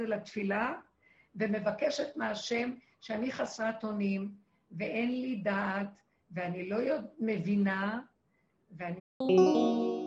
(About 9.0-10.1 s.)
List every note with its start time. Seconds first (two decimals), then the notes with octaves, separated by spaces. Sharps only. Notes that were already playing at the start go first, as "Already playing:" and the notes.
9.20 C4
9.29 F#3
9.38 F#4
9.46 D#4
9.55 A#3